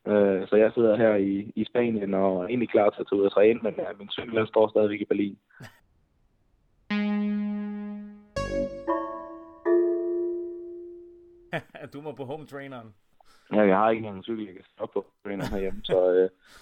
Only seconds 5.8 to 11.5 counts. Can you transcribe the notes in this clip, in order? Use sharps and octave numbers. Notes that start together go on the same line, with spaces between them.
G#3
G1 C#5
E4 C#5 D5 E5 B5 C#6
F4 G#4 A4 D#5 E5